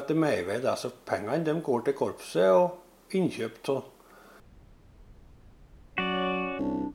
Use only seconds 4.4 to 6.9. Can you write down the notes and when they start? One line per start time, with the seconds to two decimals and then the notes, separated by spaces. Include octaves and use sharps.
5.98 F#3 C#4 F#4 D5
6.59 C2 D4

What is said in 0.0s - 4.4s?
at de er med i vei. Altså, pengene de går til korpset og innkjøp til,